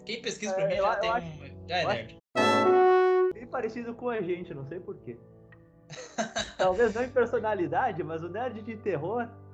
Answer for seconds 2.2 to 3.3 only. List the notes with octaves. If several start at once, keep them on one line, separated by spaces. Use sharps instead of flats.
G#2 B2 A3 C#4 E5 A5
F#4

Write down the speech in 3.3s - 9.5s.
bem parecido com a gente, não sei porquê. Talvez não em personalidade, mas o nerd de terror,